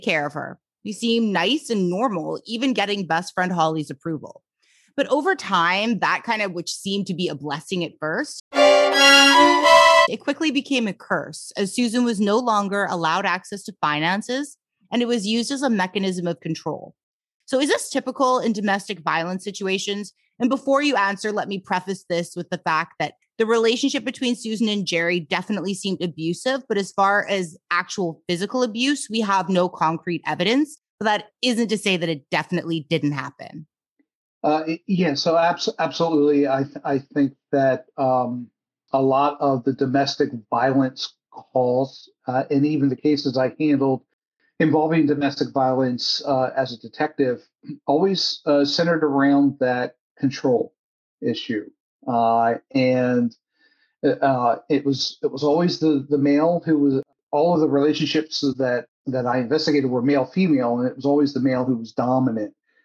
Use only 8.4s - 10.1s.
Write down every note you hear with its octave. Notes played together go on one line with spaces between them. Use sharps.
C#4 G4 C5 D5 F5
C#4 F6 G#6 B6
D4 F4 B5
D5 E5 B5 C6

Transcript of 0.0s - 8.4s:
care of her. He seemed nice and normal, even getting best friend Holly's approval. But over time, that kind of, which seemed to be a blessing at first,